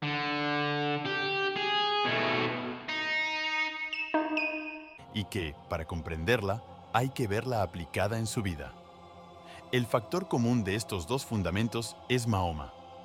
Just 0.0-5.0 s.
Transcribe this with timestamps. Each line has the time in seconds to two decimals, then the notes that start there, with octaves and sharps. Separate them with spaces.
0.02 D3
1.05 G4
1.56 G#4
2.05 B2 A3
2.89 D#4
3.93 E7
4.14 D#4
4.37 D#7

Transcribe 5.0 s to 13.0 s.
y que, para comprenderla, hay que verla aplicada en su vida. El factor común de estos dos fundamentos es Mahoma.